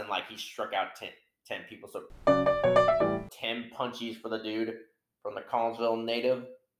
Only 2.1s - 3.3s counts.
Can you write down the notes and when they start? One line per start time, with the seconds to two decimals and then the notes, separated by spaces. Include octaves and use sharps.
2.27 C#3 F#3 D5
2.46 D5
2.64 B2 F#3 C#5
2.76 D5
2.88 E5
3.00 A2 E3 G3 D5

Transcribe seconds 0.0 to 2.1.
in like he struck out 10, 10 people. So